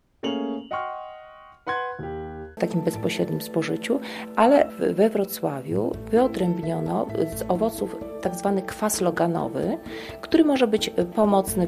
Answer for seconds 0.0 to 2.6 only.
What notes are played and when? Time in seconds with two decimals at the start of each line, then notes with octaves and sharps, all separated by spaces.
0.23 A3 A#3 C#4 G#4 F7 F#7
0.71 D#5 F#5 G5 C6 C#6 F6
1.67 B4 F#5 C6 F#6 G#6
1.99 D#2 G4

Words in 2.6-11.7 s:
takim bezpośrednim spożyciu, ale we Wrocławiu wyodrębniono z owoców tak zwany kwas loganowy, który może być pomocny